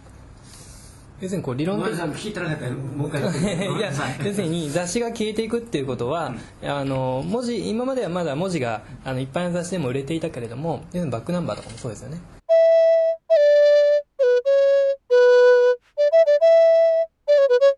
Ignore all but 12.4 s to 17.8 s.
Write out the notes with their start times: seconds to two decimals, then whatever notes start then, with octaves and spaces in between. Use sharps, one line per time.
12.49 E5
13.30 E5
13.36 D5
14.19 C#5
14.23 B4
14.45 C#5
15.10 B4
15.98 D5
16.12 E5
16.26 D5
16.41 E5
17.28 D5
17.38 C#5
17.49 B4
17.60 C#5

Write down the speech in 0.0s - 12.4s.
要するにこう理論的ごめんなさい聞もう一回いや要するに雑誌が消えていくっていうことは、あの文字今まではまだ文字があの一般の雑誌でも売れていたけれども要するにバックナンバーとかもそうですよね。